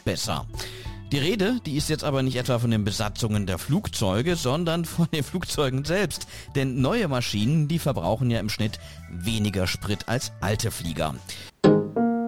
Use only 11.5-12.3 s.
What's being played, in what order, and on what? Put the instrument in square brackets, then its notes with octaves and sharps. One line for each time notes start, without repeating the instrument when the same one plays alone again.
[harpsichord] A1 G#2 D#3 G3 [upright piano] G#3
[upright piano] A#3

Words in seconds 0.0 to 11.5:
besser. Die Rede, die ist jetzt aber nicht etwa von den Besatzungen der Flugzeuge, sondern von den Flugzeugen selbst. Denn neue Maschinen, die verbrauchen ja im Schnitt weniger Sprit als alte Flieger.